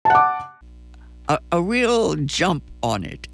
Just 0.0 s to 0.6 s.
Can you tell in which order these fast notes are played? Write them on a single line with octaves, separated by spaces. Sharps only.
A5 F#5 D6